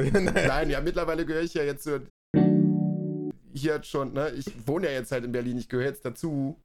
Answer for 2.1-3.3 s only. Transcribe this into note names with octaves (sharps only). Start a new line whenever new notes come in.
D#3 F#3 A3 D4 F#4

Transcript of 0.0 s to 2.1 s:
Nein, ja, mittlerweile gehöre ich ja jetzt